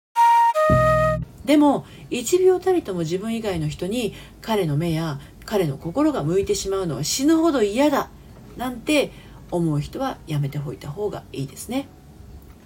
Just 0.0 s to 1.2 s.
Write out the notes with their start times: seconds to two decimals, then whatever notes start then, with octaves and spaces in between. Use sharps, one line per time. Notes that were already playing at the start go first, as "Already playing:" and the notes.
0.16 A#5
0.55 D#5
0.70 B1 E3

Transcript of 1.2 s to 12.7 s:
でも1秒たりとも自分以外の人に彼の目や彼の心が向いてしまうのは死ぬほど嫌だ なんて思う人はやめておいた方がいいですね。